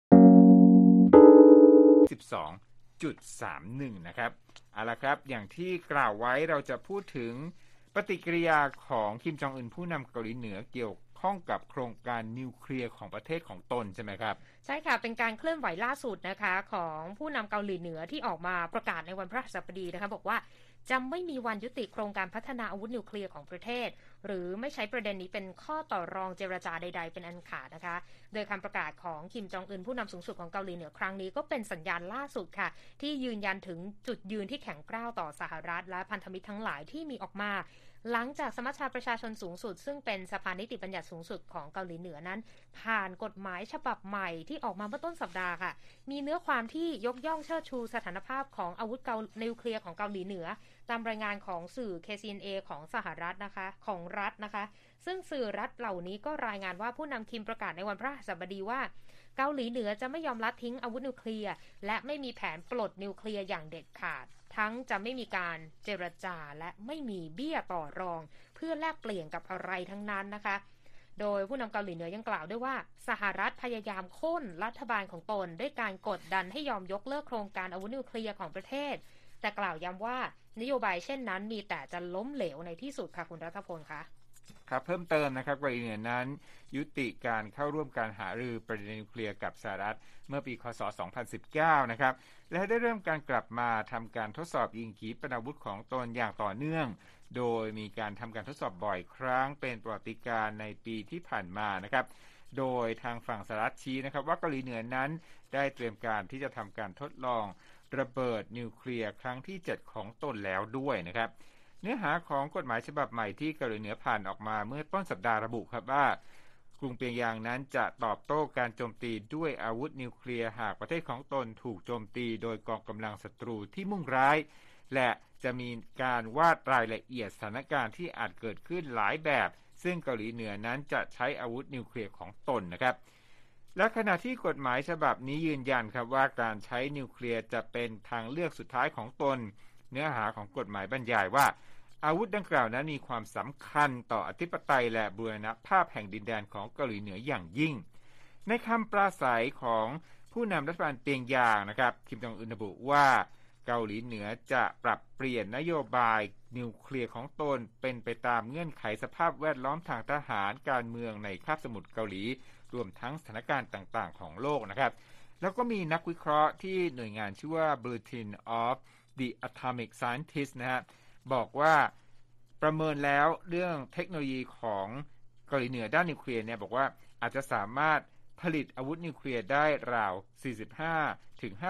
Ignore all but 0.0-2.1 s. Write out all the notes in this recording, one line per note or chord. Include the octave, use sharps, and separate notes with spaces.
F#3 A#3 C#4
D4 D#4 G#4 A4 B4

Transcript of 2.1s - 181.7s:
12,112.31 นะครับ เอาละครับ อย่างที่กล่าวไว้เราจะพูดถึงปฏิกิริยาของคิมจองอึนผู้นำเกาหลีเหนือเกี่ยวข้องกับโครงการนิวเคลียร์ของประเทศของตนใช่ไหมครับใช่ค่ะ เป็นการเคลื่อนไหวล่าสุดนะคะ ของผู้นำเกาหลีเหนือที่ออกมาประกาศในวันพฤหัสบดีนะคะ บอกว่าจะไม่มีวันยุติโครงการพัฒนาอาวุธนิวเคลียร์ของประเทศหรือไม่ใช้ประเด็นนี้เป็นข้อต่อรองเจรจาใด ๆ เป็นอันขาดนะคะโดยคำประกาศของคิมจองอึนผู้นำสูงสุดของเกาหลีเหนือครั้งนี้ก็เป็นสัญญาณล่าสุดค่ะที่ยืนยันถึงจุดยืนที่แข็งกร้าวต่อสหรัฐ และพันธมิตรทั้งหลายที่มีออกมาหลังจากสมัชชาประชาชนสูงสุด ซึ่งเป็นสภานิติบัญญัติสูงสุดของเกาหลีเหนือนั้นผ่านกฎหมายฉบับใหม่ที่ออกมาเมื่อต้นสัปดาห์ค่ะมีเนื้อความที่ยกย่องเชิดชูสถานภาพของอาวุธเกานิวเคลียร์ของเกาหลีเหนือ ตามรายงานของสื่อ KCNA ของสหรัฐนะคะของรัฐนะคะ ซึ่งสื่อรัฐเหล่านี้ก็รายงานว่าผู้นำคิมประกาศในวันพระหัสบดีว่าเกาหลีเหนือจะไม่ยอมละทิ้งอาวุธนิวเคลียร์และไม่มีแผนปลดนิวเคลียร์อย่างเด็ดขาด ทั้งจะไม่มีการเจรจาและไม่มีเบี้ยต่อรองเพื่อแลกเปลี่ยนกับอะไรทั้งนั้นนะคะโดยผู้นำเกาหลีเหนือยังกล่าวด้วยว่าสหรัฐพยายามโค่นรัฐบาลของตน ด้วยการกดดันให้ยอมยกเลิกโครงการอาวุธนิวเคลียร์ของประเทศแต่กล่าวย้ำว่านโยบายเช่นนั้นมีแต่จะล้มเหลวในที่สุดค่ะคุณรัฐพลคะครับเพิ่มเติมนะครับเกาหลีเหนือนั้นยุติการเข้าร่วมการหารือประเด็นนิวเคลียร์กับสหรัฐเมื่อปีคศ 2019 นะครับ และได้เริ่มการกลับมาทำการทดสอบยิงขีปนาวุธของตนอย่างต่อเนื่องโดยมีการทำการทดสอบบ่อยครั้งเป็นประวัติการในปีที่ผ่านมานะครับโดยทางฝั่งสหรัฐชี้นะครับ ว่าเกาหลีเหนือนั้นได้เตรียมการที่จะทำการทดลอง ระเบิดนิวเคลียร์ครั้งที่ 7 ของตนแล้วด้วยนะครับ เนื้อหาของกฎหมายฉบับใหม่ที่เกาหลีเหนือผ่านออกมาเมื่อต้นสัปดาห์ระบุครับว่ากรุงเปียงยางนั้นจะตอบโต้การโจมตีด้วยอาวุธนิวเคลียร์หากประเทศของตนถูกโจมตีโดยกองกำลังศัตรูที่มุ่งร้ายและจะมีการวาดรายละเอียดสถานการณ์ที่อาจเกิดขึ้นหลายแบบซึ่งเกาหลีเหนือนั้นจะใช้อาวุธนิวเคลียร์ของตนนะครับและขณะที่กฎหมายฉบับนี้ยืนยันครับว่าการใช้นิวเคลียร์จะเป็นทางเลือกสุดท้ายของตนเนื้อหาของกฎหมายบรรยายว่าอาวุธดังกล่าวนั้นมีความสำคัญต่ออธิปไตยและบูรณภาพแห่งดินแดนของเกาหลีเหนืออย่างยิ่งในคำปราศัยของผู้นำรัฐบาลเปียงยางนะครับคิมจองอึนระบุว่าเกาหลีเหนือจะปรับเปลี่ยนนโยบายนิวเคลียร์ของตนเป็นไปตามเงื่อนไขสภาพแวดล้อมทางทหารการเมืองในคาบสมุทรเกาหลีรวมทั้งสถานการณ์ต่างๆ ของโลกนะครับ แล้วก็มีนักวิเคราะห์ที่หน่วยงานชื่อว่า Bulletin of the Atomic Scientist นะฮะ บอกว่าประเมินแล้วเรื่องเทคโนโลยีของเกาหลีเหนือด้านนิวเคลียร์เนี่ยบอกว่าอาจจะสามารถผลิตอาวุธนิวเคลียร์ได้ราว 45 ถึง